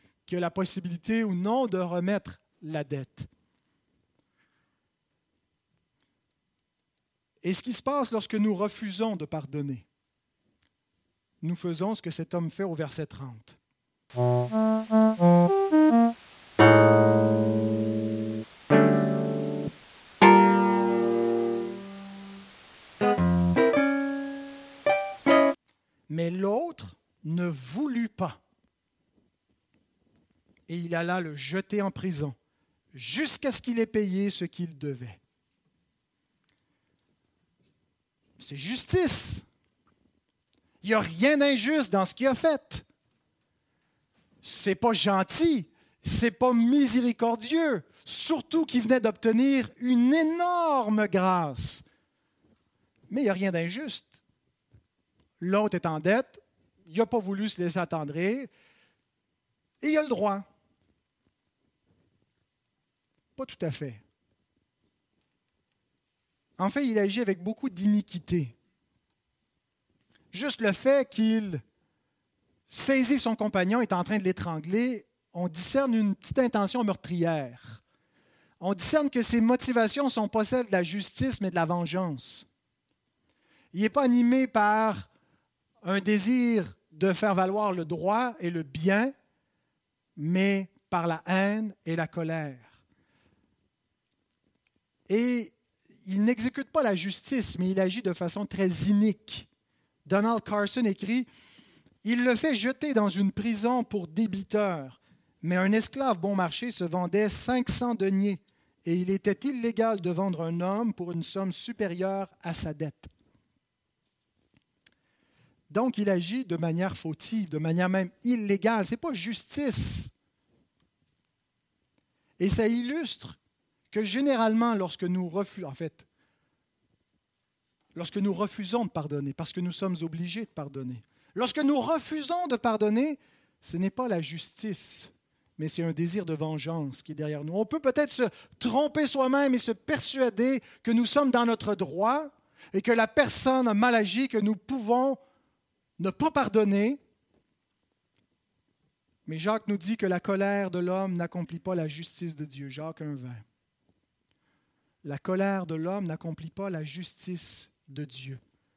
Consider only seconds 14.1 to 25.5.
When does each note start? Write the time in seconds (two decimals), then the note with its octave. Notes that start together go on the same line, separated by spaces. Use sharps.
14.16 B2
14.49 A3
14.90 A3
15.20 F3
15.48 G4
15.72 D#4
15.91 A#3
16.59 A2 G#3 D#4 F#5
18.70 D3 F#3 G3 A3 C#4 D4
20.22 A#2 G3 F4 A4 A#4 A#5
23.01 G#3 B3
23.18 F2
23.56 C4 E4 A#4
23.73 C#4 D5
24.86 D5 G5
25.26 C#4 E4 C#5 D#5